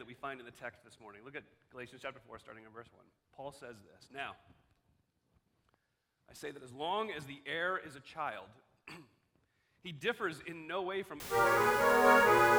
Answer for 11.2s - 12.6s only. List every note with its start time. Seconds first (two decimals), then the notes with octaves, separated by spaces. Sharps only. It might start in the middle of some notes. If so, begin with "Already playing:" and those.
11.31 A#2 G4 A#4
11.44 C#5
11.55 G#4 B4
11.78 G#3 B3 A#4 C#5
12.01 A#4 C#5
12.25 A#2 G#4 B4